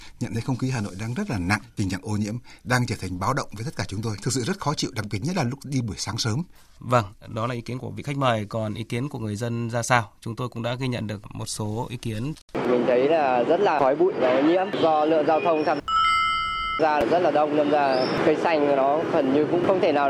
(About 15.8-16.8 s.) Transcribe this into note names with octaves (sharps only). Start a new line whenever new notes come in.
E6
F6
C7